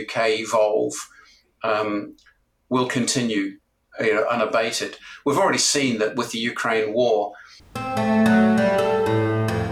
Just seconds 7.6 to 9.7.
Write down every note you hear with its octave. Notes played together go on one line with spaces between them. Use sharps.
C4
A3
F#3
G3
A4
A2
F2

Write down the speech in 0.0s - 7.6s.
UK evolve um, will continue you know, unabated. We've already seen that with the Ukraine war,